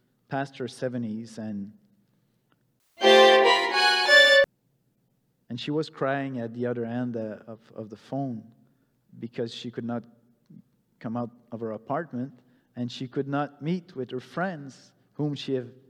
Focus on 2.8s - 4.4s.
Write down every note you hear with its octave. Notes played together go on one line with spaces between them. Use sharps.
A3 F4 G4 C5 G6 A6
F4 A#4 B5 B6
F#4 G#5 F#6
C#5 D5 F#6 A6